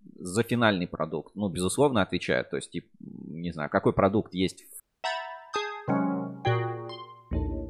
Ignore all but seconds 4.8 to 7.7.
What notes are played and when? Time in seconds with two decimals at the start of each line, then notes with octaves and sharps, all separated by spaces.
5.04 E5 F#5 A#5 B5 G6 A6
5.53 G#4 G#5 A5 D#6 G6
5.88 C3 D#3 F#3 G#3 C#4
6.45 A#2 F#4 G#4 G5
6.89 C6
7.31 A#1 D#2 A2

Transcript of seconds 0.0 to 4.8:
за финальный продукт? Ну, безусловно, отвечает. То есть, не знаю, какой продукт есть